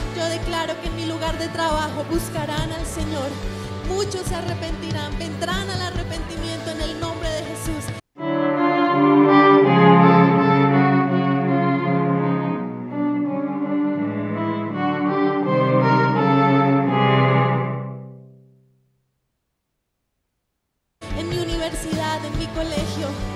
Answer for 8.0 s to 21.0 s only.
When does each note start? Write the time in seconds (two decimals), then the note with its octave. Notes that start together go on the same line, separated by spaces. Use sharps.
8.19 D3 F#3 E4
8.55 F4
8.92 D3 G3
9.28 G4
9.64 C#3 F3 G#3 G#4
10.01 A4
10.36 C#3 F#3 A4
10.73 F#4
11.09 C#3 F#3 F#4
11.46 F4
11.81 C#3 F3 G#3
12.18 D#4
12.54 B2 F#3
12.90 D4
13.26 D3 G3 C#4
13.62 D4
13.98 A2 E3 G#3
14.35 E4
14.71 D3 F#3 F#4
15.07 G4
15.44 C3 D#3 G3 C5
15.80 A#4
16.16 C#3 F#3 A4
16.88 C3 E3 G3 G#4